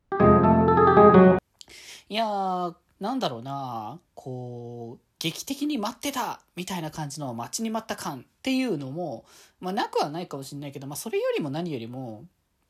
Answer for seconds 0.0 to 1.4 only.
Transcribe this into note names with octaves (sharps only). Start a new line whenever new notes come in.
G4
F2 C3 F3 G#3 G#4
A3 A4
A4
G#4
G4
G#3 G#4
F#3 F#4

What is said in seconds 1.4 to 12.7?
いやー、なんだろうなこう、劇的に待ってたみたいな感じの待ちに待った感っていうのも、まあなくはないかもしれないけど、まあそれよりも何よりも、